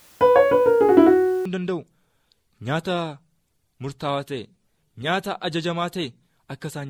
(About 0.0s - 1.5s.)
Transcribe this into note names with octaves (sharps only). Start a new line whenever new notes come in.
B4
C#5
B4
A#4
G#4
F#4
E4
F#4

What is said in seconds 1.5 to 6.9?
hin danda'u. Nyaata murtaawaa ta'e nyaata ajajamaa ta'e akka isaan